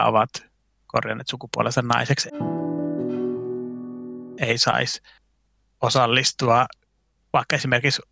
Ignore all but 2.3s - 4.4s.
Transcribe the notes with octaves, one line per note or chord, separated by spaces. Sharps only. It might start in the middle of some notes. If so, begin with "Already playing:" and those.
Already playing: D4
E3
D4
D4
B2
F#4
B2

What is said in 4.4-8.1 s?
ei saisi osallistua vaikka esimerkiksi